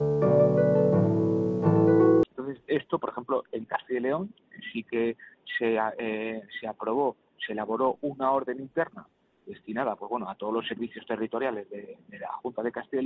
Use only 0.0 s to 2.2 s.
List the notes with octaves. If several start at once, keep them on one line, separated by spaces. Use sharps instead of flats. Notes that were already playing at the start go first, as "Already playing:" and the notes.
Already playing: D2 D3
B1 B2 D5
D5
B4
A4
B1 A2 E3
A1 A2 E3 A4
A4
B4
F#4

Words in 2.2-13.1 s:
Entonces, esto, por ejemplo, en Castilla y León sí que se, eh, se aprobó, se elaboró una orden interna destinada pues, bueno, a todos los servicios territoriales de, de la Junta de Castilla y